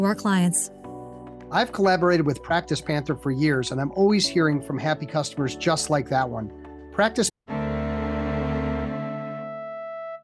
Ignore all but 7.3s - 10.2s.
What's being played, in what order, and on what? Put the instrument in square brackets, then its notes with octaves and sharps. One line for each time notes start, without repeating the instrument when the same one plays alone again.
[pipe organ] D2 A#4 E5 [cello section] D3 A3 C4
[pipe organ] E5